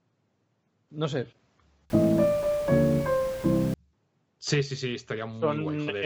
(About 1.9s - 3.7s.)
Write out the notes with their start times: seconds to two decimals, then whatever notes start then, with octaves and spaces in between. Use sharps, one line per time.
1.92 A2 E3 G#3 C4 D#5
2.18 D5
2.43 D5
2.67 D#2 D3 F3 C#5
3.06 C5
3.43 C2 C3 E3 G3 C5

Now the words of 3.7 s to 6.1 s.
Sí, sí, sí, estaría muy Son guay, joder.